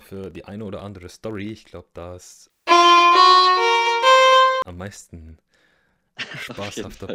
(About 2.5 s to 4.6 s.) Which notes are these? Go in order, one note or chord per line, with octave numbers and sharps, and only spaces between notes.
F4
F#4
A#4
C5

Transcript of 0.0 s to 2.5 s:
für die eine oder andere Story. Ich glaube, da ist